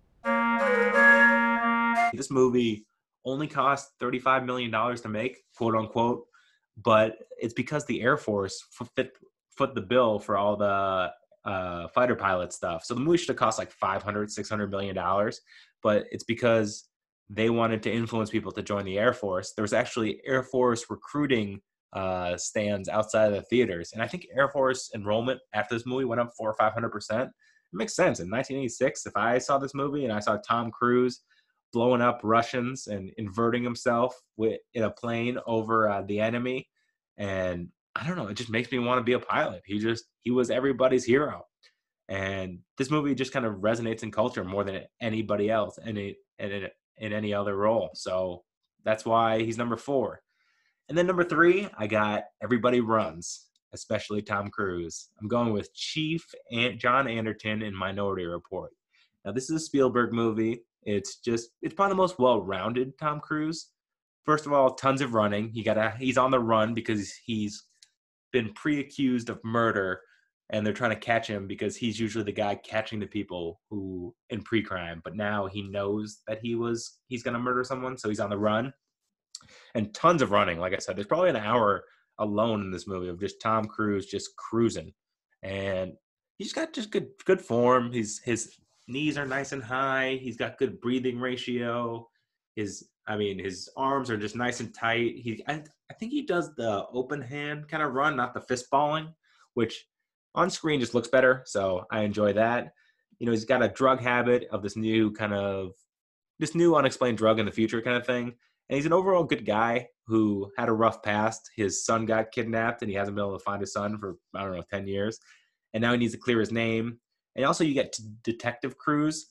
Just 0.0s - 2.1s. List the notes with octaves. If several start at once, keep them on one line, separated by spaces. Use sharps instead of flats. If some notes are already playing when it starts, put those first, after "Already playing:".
A#3 C#5
G#3 C#5
B4
A#4
B4
A#3 C#5
A#3
F5